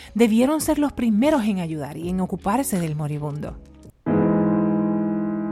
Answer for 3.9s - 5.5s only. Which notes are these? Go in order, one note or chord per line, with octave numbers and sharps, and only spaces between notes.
G#2 E3 G#3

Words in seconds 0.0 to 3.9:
debieron ser los primeros en ayudar y en ocuparse del moribundo.